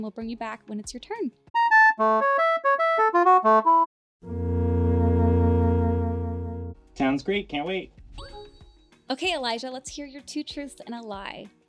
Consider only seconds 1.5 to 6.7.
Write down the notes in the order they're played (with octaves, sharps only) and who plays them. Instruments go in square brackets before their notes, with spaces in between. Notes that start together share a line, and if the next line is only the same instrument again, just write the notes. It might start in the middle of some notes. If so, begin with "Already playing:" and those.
[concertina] A#5
A5
A3
C#5
E5
C#5
E5
A4
F4
F#4
A3
E4
[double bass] F2 A#3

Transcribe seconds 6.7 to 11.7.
Sounds great. Can't wait. Okay, Elijah, let's hear your two truths and a lie.